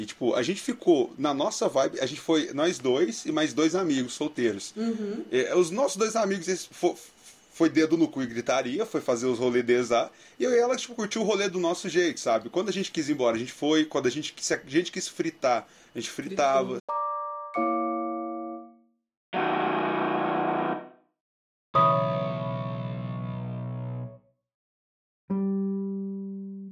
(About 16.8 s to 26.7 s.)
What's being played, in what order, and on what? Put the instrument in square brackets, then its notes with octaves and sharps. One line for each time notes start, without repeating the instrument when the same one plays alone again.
[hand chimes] D5 A#5 D6
A#3 E4 C#5 F5 D6 C#7
[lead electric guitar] D#3 F#3
[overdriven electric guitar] B1 [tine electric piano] C#3 E3 [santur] C#5 E5 B5 [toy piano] D#6
[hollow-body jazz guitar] G3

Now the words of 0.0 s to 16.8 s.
E tipo, a gente ficou na nossa vibe, a gente foi nós dois e mais dois amigos solteiros. É, os nossos dois amigos, eles fo- foi dedo no cu e gritaria, foi fazer os rolês deles lá. E eu e ela, tipo, curtiu o rolê do nosso jeito, sabe? Quando a gente quis ir embora, a gente foi. Quando a gente, se a gente quis fritar, a gente fritava.